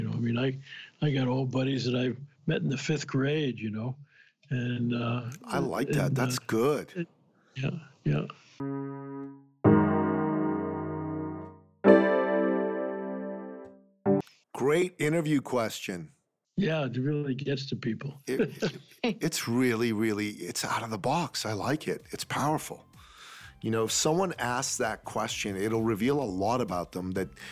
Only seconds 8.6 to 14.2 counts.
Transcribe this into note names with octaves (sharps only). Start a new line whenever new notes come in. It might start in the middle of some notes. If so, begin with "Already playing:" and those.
Already playing: C#3
F#2 D#3 G#3
G3 C4 E4 A4 D5
D3 G3